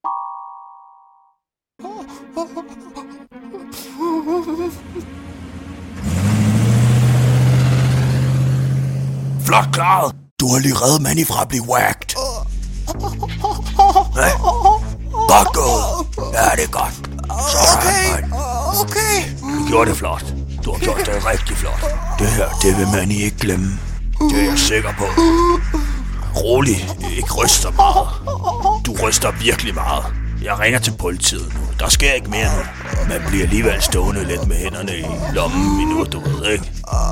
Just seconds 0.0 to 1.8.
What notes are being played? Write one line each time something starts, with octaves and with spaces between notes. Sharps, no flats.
G5 A#5 B5 C#6 D6